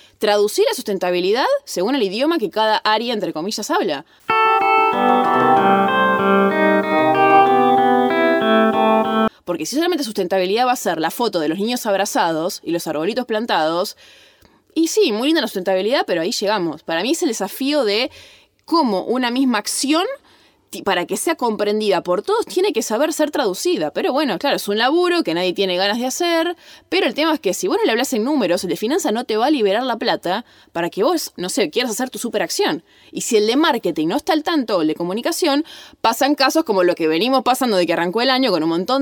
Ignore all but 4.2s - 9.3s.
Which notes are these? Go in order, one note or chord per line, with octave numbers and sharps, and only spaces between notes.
F#4 A4
G4
E4 A4
D#4
G3 B3
F#3
E3 A4
C3
D#3
A2 G3
C5
G3
D#4
D#4
D#3
C3
D#3 G4
E3
C3 B3
B3
E4
A3
D#3 A3
A3